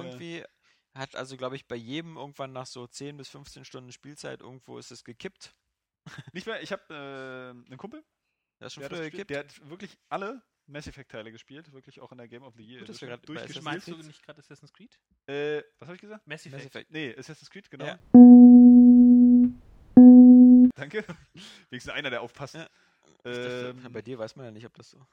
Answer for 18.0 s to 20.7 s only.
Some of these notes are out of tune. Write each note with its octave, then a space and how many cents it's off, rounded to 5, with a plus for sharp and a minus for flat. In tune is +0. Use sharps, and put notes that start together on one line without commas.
B3 -15
B3 +15